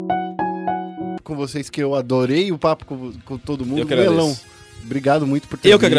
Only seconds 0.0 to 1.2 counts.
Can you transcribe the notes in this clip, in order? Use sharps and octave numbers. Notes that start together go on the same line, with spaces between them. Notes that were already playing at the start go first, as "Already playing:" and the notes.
Already playing: F#3 E4
F#5
F#3 E4 G#5
F#5
F#3 E4